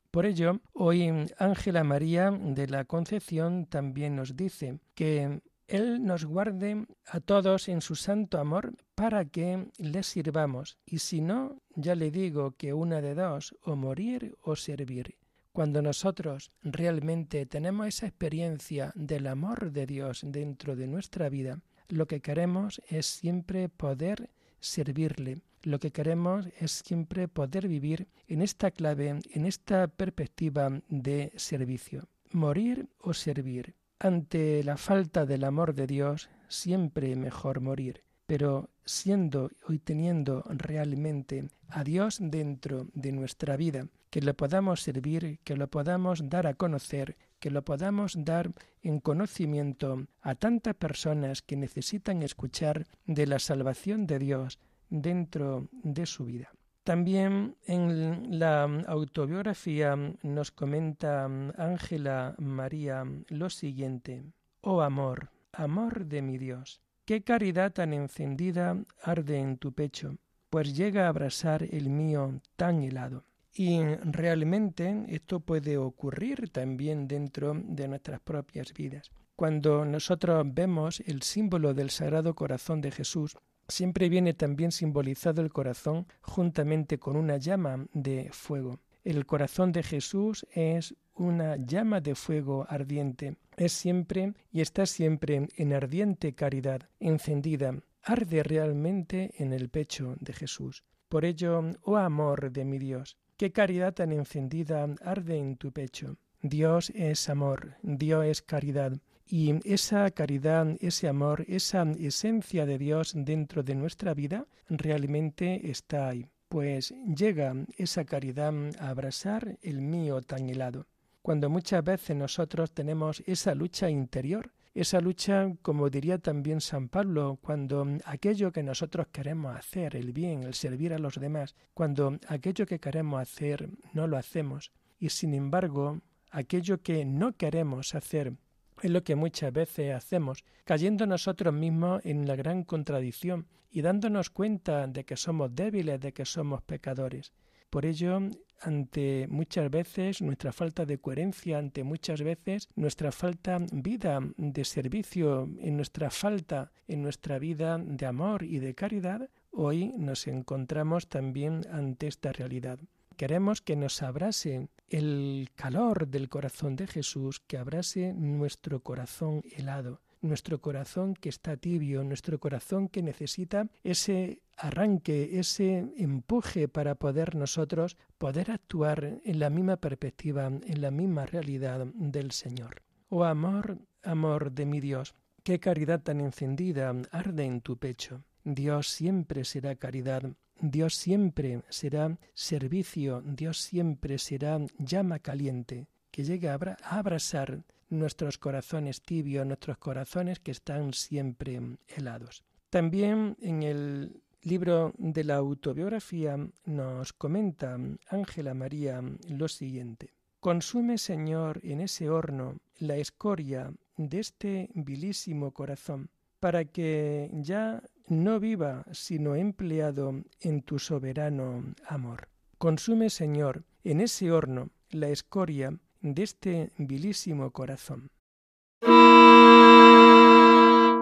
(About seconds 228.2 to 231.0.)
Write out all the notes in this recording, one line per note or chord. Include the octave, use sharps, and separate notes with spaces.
A#3 E4